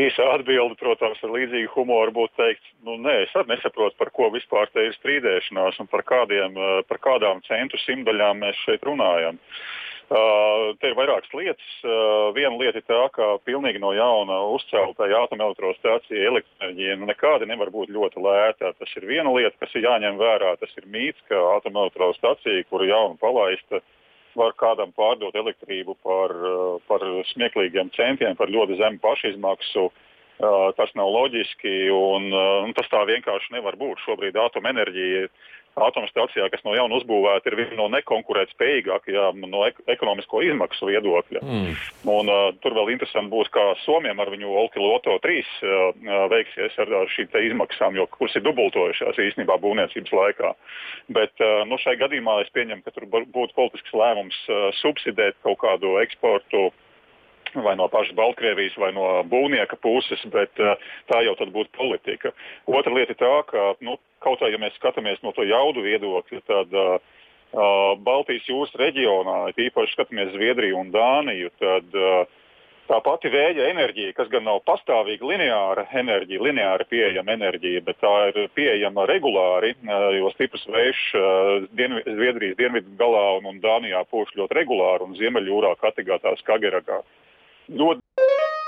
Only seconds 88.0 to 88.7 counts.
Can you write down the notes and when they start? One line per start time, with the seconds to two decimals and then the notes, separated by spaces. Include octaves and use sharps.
88.18 C5
88.28 C#5
88.39 D#5